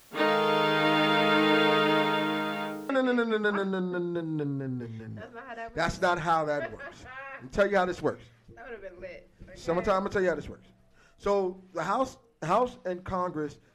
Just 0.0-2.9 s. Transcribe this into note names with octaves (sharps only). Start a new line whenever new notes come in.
D#3 G#3 D#4 A4 F5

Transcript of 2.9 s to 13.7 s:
no, no, no, and no, then- no, no, no, no, no, no, no, no, no. That's not how that works. That's not how that works. Let me tell you how this works. That would have been lit. Okay? Summertime, I'm gonna tell you how this works. So the House, House and Congress